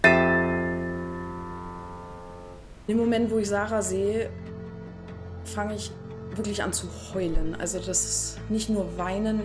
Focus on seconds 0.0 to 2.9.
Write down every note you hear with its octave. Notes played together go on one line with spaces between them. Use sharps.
F2 G4 E5 A6 C7 D#7